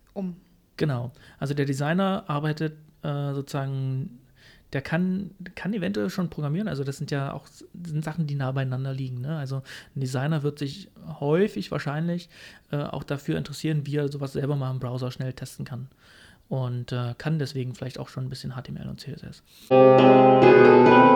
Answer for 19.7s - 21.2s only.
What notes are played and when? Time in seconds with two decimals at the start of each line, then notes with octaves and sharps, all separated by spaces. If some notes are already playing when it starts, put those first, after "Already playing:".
Already playing: C3 G#3 C4
19.98 G#3 C4
20.42 B2 G#4
20.65 A4
20.86 A3 B4
20.91 C4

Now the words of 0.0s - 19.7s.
um. Genau. Also der Designer arbeitet äh, sozusagen, der kann, kann eventuell schon programmieren. Also das sind ja auch sind Sachen, die nah beieinander liegen. Ne? Also ein Designer wird sich häufig wahrscheinlich äh, auch dafür interessieren, wie er sowas selber mal im Browser schnell testen kann und äh, kann deswegen vielleicht auch schon ein bisschen HTML und CSS.